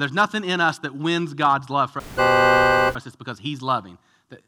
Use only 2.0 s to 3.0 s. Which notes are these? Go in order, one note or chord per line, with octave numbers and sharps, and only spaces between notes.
B2 G4 C5 F#6